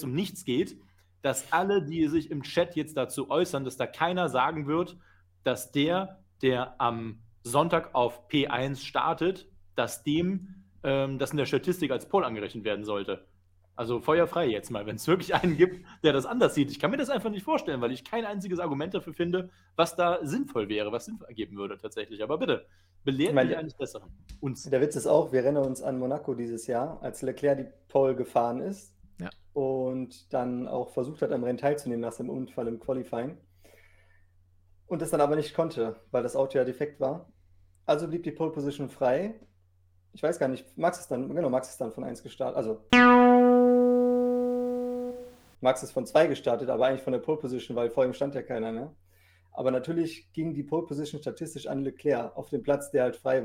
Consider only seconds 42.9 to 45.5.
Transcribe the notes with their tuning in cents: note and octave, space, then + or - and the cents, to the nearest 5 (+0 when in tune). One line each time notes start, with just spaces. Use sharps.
B3 -5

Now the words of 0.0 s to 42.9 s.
um nichts geht, dass alle, die sich im Chat jetzt dazu äußern, dass da keiner sagen wird, dass der, der am Sonntag auf P1 startet, dass dem ähm, das in der Statistik als Pole angerechnet werden sollte. Also feuerfrei jetzt mal, wenn es wirklich einen gibt, der das anders sieht. Ich kann mir das einfach nicht vorstellen, weil ich kein einziges Argument dafür finde, was da sinnvoll wäre, was Sinn ergeben würde tatsächlich. Aber bitte, belehrt mich eines Besseren. Uns. Der Witz ist auch, wir rennen uns an Monaco dieses Jahr, als Leclerc die Pole gefahren ist ja. und dann auch versucht hat, am Rennen teilzunehmen nach seinem Unfall im Qualifying. Und das dann aber nicht konnte, weil das Auto ja defekt war. Also blieb die Pole Position frei. Ich weiß gar nicht, Max ist dann, genau, Max ist dann von 1 gestartet, also